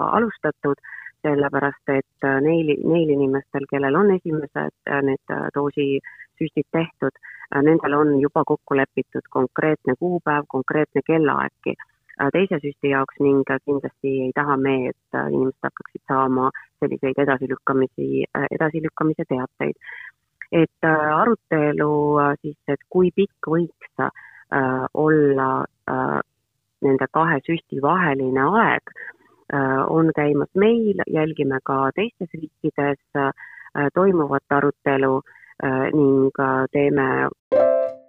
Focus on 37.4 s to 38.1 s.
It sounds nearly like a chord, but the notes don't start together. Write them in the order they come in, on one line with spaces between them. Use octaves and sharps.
C5 D5 E5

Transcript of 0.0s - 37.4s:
alustatud, sellepärast et neil, neil inimestel, kellel on esimesed need doosisüstid tehtud, nendel on juba kokku lepitud konkreetne kuupäev, konkreetne kellaaegki Äh, teise süsti jaoks ning kindlasti ei taha me, et äh, inimesed hakkaksid saama selliseid edasilükkamisi, äh, edasilükkamise teateid. et arutelu siis, et kui pikk võiks olla nende kahe süsti vaheline aeg, on käimas meil, jälgime ka teistes riikides toimuvat arutelu ning teeme,